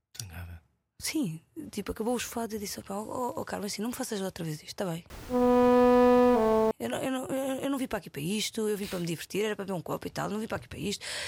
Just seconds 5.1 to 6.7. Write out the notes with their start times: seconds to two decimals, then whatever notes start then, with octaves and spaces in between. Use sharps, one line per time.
5.31 B3
6.37 A3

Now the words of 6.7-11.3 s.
Eu não, eu, não, eu, não vim para aqui para isto, eu vim para me divertir, era para beber um copo e tal, não vim para aqui para isto.